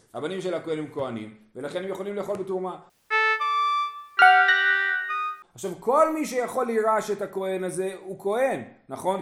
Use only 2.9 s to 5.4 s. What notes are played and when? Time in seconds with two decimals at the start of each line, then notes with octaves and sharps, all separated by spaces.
3.11 A4
3.41 D6
4.19 G4 F#5 F6
4.48 F#6 A#6
5.10 D#6